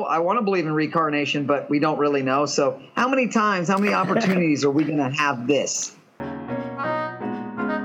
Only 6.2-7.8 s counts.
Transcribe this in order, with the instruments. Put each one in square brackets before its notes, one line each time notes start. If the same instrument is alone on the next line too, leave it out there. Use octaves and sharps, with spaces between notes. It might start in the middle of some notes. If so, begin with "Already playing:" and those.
Already playing: [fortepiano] D#2 C#3 F#3
B2 A#3 C#4
[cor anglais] C#4
[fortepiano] B2 F#3 B3 [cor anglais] D#4
[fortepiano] A#2 G#3 B3 D#4 F#4
[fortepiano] C#2 C#3 G#3 B3 [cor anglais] F4
[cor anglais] D#4